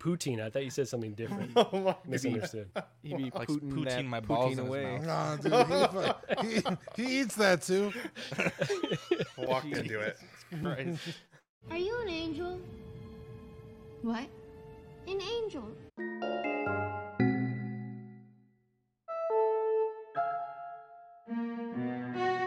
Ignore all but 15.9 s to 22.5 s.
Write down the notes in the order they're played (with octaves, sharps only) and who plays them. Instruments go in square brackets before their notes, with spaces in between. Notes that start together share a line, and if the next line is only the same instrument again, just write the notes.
[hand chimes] A3 F4 A#6
[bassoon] D2 [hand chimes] C#5 [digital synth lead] F5
[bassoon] G#3 [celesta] D4 C7 E7
[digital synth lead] G2 [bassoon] G#3 [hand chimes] G#5 [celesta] C6 F6
[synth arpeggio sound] B2 G#3 C4 F#4 F#5 B6
[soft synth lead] E5
A4
[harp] F5 G#5 E6 G#6
[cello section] A#3
B2
F#4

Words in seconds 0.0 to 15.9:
poutine. I thought you said something different. oh my Misunderstood. He be Like putting poutine my balls poutine in his away. mouth. Nah, dude, he, he, he eats that too. Walked into it. Christ. Are you an angel? What? An angel.